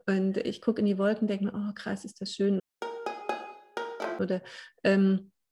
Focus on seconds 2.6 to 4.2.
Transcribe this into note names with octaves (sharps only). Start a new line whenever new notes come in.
A#4
G#4
G#4
A#4
F3 A3 E4